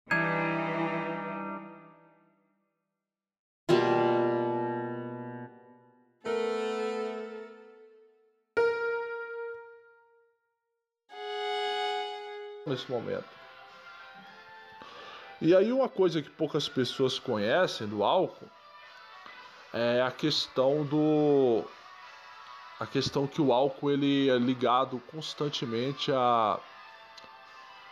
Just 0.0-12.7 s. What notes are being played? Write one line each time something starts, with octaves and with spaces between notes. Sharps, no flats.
E3 G3 D4 D#4 G#6
B2 G3 A#3 F4
A3 B3 A4 A#4
A#4
G#4 F#5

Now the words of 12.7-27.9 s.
nesse momento. E aí uma coisa que poucas pessoas conhecem do álcool é a questão do a questão que o álcool ele é ligado constantemente a